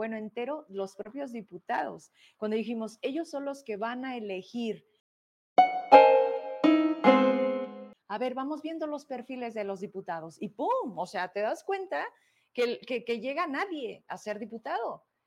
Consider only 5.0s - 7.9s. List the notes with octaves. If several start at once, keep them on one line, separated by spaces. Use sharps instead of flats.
F#5
A#4 C5 D#5 G#5 A5
D#4 E4
G#3 B3 C4 C5